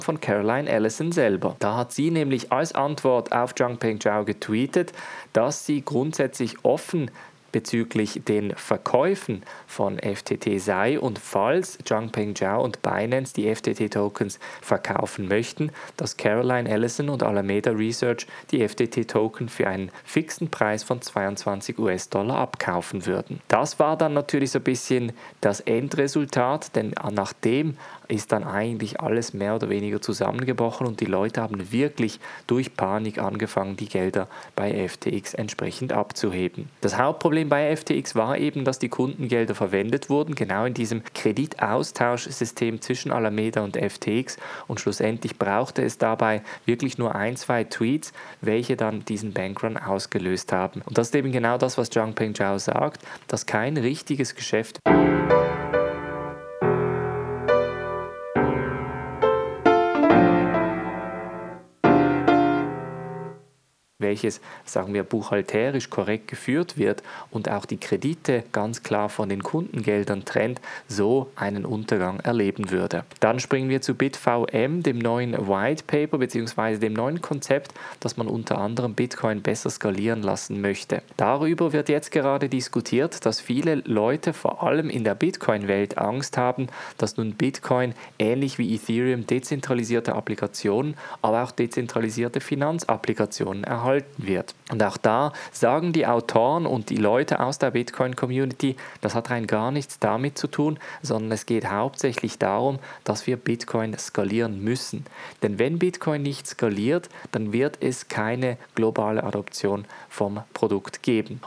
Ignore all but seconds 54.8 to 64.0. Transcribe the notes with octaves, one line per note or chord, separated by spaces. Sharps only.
E1 D2 D3 F3 E4 G4
B4 D5
B4 D5
E1 E2 B2
B4 D5
E1 D2 C3
A4 C5
F4 A4
D4
E4
B1 A2 F3 D4 F4
E4
E2 C3 E3 D4 F4
D4 F4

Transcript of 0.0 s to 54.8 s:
von Caroline Ellison selber. Da hat sie nämlich als Antwort auf Zhang Peng Zhao getweetet, dass sie grundsätzlich offen bezüglich den Verkäufen von FTT sei und falls Zhangpeng Zhao und Binance die FTT-Tokens verkaufen möchten, dass Caroline Ellison und Alameda Research die FTT-Token für einen fixen Preis von 22 US-Dollar abkaufen würden. Das war dann natürlich so ein bisschen das Endresultat, denn nachdem ist dann eigentlich alles mehr oder weniger zusammengebrochen und die Leute haben wirklich durch Panik angefangen, die Gelder bei FTX entsprechend abzuheben. Das Hauptproblem bei FTX war eben, dass die Kundengelder verwendet wurden, genau in diesem Kreditaustauschsystem zwischen Alameda und FTX und schlussendlich brauchte es dabei wirklich nur ein, zwei Tweets, welche dann diesen Bankrun ausgelöst haben. Und das ist eben genau das, was Zhang Peng Zhao sagt, dass kein richtiges Geschäft,